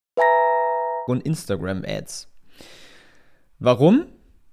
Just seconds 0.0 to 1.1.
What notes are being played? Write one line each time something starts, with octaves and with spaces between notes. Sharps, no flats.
B4 E5 G#5 A#5 A#6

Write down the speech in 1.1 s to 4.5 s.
und Instagram Ads. Warum?